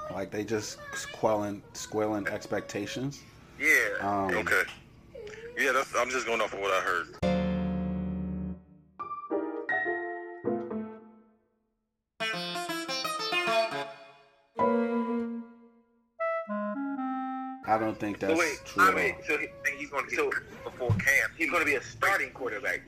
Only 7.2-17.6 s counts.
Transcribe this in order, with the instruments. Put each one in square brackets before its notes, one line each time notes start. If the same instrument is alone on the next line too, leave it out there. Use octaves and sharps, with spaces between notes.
[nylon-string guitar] D#2 D3 F#3 C5 D5 F5
[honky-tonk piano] D6
D#4 E4 G4 G#4 A#4 D5
E5 F#5 A6 A#6
F4 A4
A#2 A3 B3 F4
A3
[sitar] A3
F3
F4
E4
C4
D#5
A4
F4
A3
C#3
[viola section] A#3 [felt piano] B4 C#5 B5
[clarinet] E5
G#3
C#4
C4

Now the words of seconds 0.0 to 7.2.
Like they just quelling, squelling expectations. Yeah. Um, Okay. Yeah, that's. I'm just going off of what I heard.